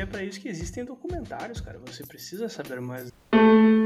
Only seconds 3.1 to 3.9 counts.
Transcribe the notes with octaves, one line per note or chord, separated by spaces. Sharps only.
A3